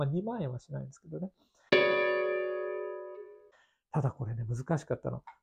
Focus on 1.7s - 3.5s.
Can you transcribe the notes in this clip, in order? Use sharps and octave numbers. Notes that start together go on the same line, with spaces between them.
F#4 G#4 B4 C#5 D5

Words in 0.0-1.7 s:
まあ2万円はしないんですけどね。